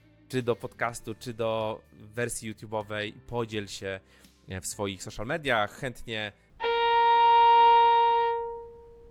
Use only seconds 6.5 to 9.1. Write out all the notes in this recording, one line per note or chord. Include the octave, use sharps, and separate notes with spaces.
A#4 A#5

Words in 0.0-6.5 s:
czy do podcastu, czy do wersji YouTube'owej, podziel się e, w swoich social mediach. Chętnie,